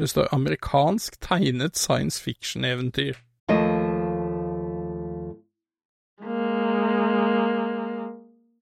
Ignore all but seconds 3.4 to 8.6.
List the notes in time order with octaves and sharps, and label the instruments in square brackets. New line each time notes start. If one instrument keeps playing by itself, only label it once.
[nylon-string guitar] D#2 F3 A3 D#5
[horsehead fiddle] G#3 A#3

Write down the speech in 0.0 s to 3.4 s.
Det står amerikansk tegnet science fiction-eventyr.